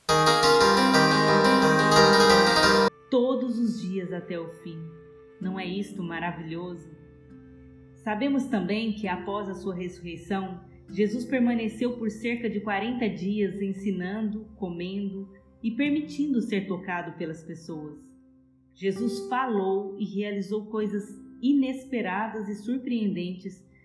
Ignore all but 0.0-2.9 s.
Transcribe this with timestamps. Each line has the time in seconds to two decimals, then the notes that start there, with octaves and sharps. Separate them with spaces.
0.09 D#3 G#4
0.26 A#3 G#4
0.43 C#4 F4
0.61 G2 F4
0.77 C4
0.94 D#3 G4
1.11 G#3
1.28 G2
1.45 C4
1.62 D#3
1.79 G#3
1.92 G#4
1.96 G2 A#4
2.13 D#4
2.20 G#4
2.30 F3 G4
2.47 A#3
2.56 D#4
2.63 G2 F4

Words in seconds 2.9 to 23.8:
todos os dias até o fim. Não é isto maravilhoso? Sabemos também que após a sua ressurreição, Jesus permaneceu por cerca de 40 dias ensinando, comendo e permitindo ser tocado pelas pessoas. Jesus falou e realizou coisas inesperadas e surpreendentes,